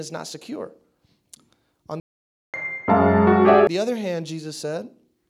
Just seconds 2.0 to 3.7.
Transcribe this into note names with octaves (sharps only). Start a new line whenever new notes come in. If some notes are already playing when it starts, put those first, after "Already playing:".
C7
F#2 G#3 F5 A5
F#4
G4 G#4 D5 E5 F#5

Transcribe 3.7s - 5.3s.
the other hand, Jesus said,